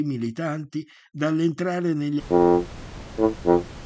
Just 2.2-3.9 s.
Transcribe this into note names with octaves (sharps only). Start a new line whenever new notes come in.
F2
A2
F2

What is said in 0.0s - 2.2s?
militanti dall'entrare negli